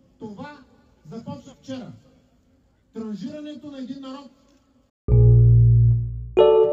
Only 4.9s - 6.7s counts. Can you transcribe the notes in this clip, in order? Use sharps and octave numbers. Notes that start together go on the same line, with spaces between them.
A#1 A#2
F#4 A4 D5